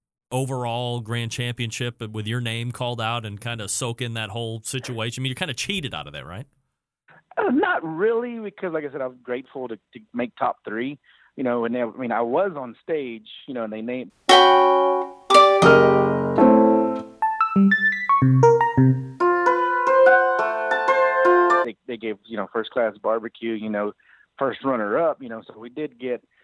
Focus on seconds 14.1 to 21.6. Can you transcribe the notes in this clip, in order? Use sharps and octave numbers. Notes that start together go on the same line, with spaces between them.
C#4 F#4 G5 B5
G4 D5 D6
F#1 A#4 D#5 F6
A2 A3 C4
A5
E6
G3
A6
B6
C#6
C3
A#4
A#5
C3
F4
B4
C5
F#5
A3
A5
C5
F4
D5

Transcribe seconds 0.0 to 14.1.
overall grand championship with your name called out and kind of soak in that whole situation? I mean, you're kind of cheated out of there, right? Uh, not really, because like I said, I was grateful to, to make top three you know, and they, I mean, I was on stage, you know, and they named